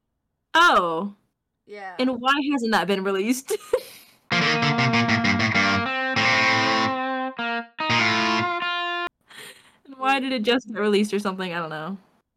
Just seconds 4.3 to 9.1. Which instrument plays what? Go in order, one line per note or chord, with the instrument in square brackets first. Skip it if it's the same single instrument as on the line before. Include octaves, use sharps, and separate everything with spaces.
[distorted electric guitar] F3 [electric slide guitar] A#3
[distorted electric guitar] D3
D#3
D3
C3
A#2
A2
G2
A2
[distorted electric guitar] G2 [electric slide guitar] A#3
[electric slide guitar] C4
[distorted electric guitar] A2 [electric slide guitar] C4
[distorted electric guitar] A#2
A2
[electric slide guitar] A#3
D#4
[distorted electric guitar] A#2
[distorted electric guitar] A2 [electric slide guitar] F4
[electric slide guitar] F4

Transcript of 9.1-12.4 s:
and why did it just get released or something? I don't know.